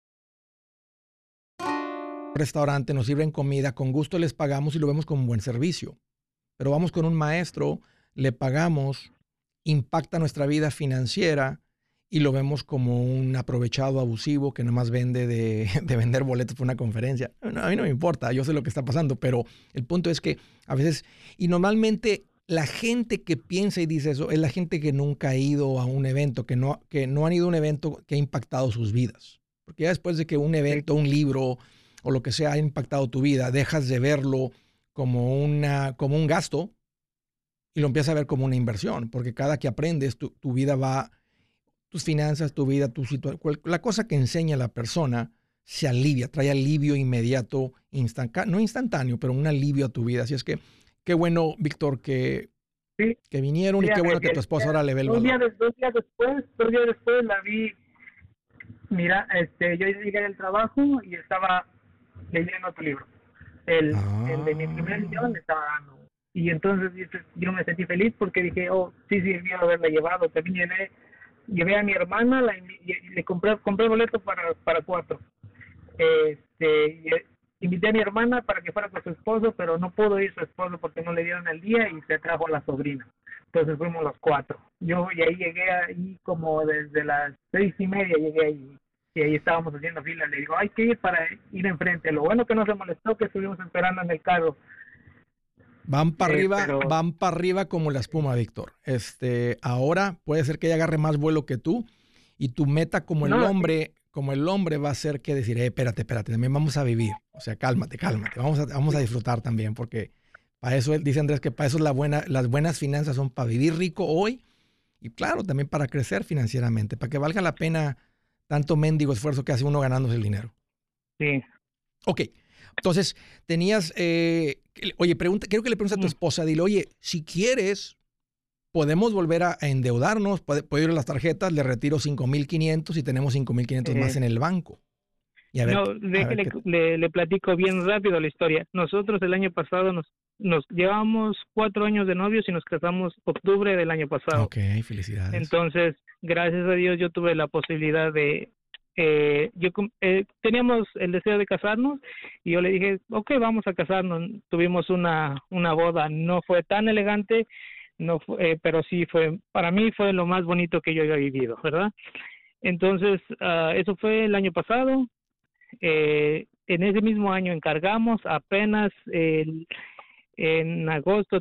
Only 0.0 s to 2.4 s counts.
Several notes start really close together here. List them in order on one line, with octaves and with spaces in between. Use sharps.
F4 F#4 D4 D#5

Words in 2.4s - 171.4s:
restaurante, nos sirven comida, con gusto les pagamos y lo vemos como un buen servicio? Pero vamos con un maestro, le pagamos, impacta nuestra vida financiera, y lo vemos como un aprovechado abusivo que nomás vende de, vender boletos para una conferencia. a mí no me importa, yo sé lo que está pasando, pero el punto es que a veces, y normalmente la gente que piensa y dice eso es la gente que nunca ha ido a un evento, que no, que no han ido a un evento que ha impactado sus vidas. Porque ya después de que un evento, un libro o lo que sea ha impactado tu vida, dejas de verlo como, una, como un gasto y lo empiezas a ver como una inversión, porque cada que aprendes tu, tu vida va tus finanzas, tu vida, tu situación, la cosa que enseña la persona se alivia, trae alivio inmediato, no instantáneo, pero un alivio a tu vida. Así es que qué bueno, Víctor, que, que vinieron y qué bueno que tu esposa ahora le ve el dos días, después, dos días después la vi, mira, este, yo llegué del trabajo y estaba leyendo tu libro. El, el de mi ah. primer guion estaba dando. Y entonces yo me sentí feliz porque dije, oh, sí sirvió haberla llevado. También llevé a mi hermana, la, y le compré, compré boleto para, para cuatro. Este, invité a mi hermana para que fuera con su esposo, pero no pudo ir su esposo porque no le dieron el día y se trajo a la sobrina. Entonces fuimos los cuatro. Yo y ahí llegué ahí como desde las seis y media llegué ahí y ahí estábamos haciendo fila. Le digo, hay que ir para ir enfrente. Lo bueno que no se molestó que estuvimos esperando en el carro Van para arriba, van para arriba como la espuma, Víctor. Este, ahora puede ser que ella agarre más vuelo que tú y tu meta como el hombre, como el hombre va a ser que decir, eh, espérate, espérate, también vamos a vivir. O sea, cálmate, cálmate. Vamos a, vamos a disfrutar también porque para eso dice Andrés que para eso la buena, las buenas finanzas son para vivir rico hoy y claro, también para crecer financieramente, para que valga la pena tanto mendigo esfuerzo que hace uno ganándose el dinero. Sí. Ok. Entonces, tenías, eh, oye, pregunta, quiero que le preguntes a tu mm. esposa, dile, oye, si quieres, podemos volver a, endeudarnos, puedo, ir a las tarjetas, le retiro 5.500 y tenemos 5.500 más en el banco. Y a ver, no, le, le, platico bien rápido la historia. Nosotros el año pasado nos, nos llevamos cuatro años de novios y nos casamos octubre del año pasado. Ok, felicidades. Entonces, gracias a Dios yo tuve la posibilidad de eh, yo eh, teníamos el deseo de casarnos y yo le dije, ok, vamos a casarnos. Tuvimos una, una boda, no fue tan elegante, no fue, eh, pero sí fue, para mí fue lo más bonito que yo había vivido, ¿verdad? Entonces, uh, eso fue el año pasado. Eh, en ese mismo año encargamos, apenas el, en agosto